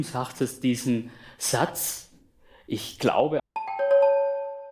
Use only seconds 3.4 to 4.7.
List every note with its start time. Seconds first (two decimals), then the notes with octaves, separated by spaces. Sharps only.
3.56 A5
3.68 G5
3.79 C#5
3.91 C#5
4.02 A5